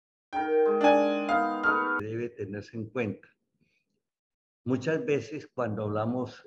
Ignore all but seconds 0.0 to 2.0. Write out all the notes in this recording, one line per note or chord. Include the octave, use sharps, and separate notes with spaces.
D#3 A#4 G5
G#3
D4 G#5
B3 D#4 F5
A3 D#4 B4 F6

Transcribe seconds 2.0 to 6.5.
debe tenerse en cuenta. Muchas veces cuando hablamos